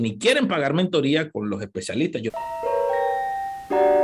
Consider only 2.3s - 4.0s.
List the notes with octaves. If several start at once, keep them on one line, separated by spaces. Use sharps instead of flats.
E5 A#5
A#4 B4 C#5 A#5
G5 A#6
D4 F#4 G4 D5 F#5 A#5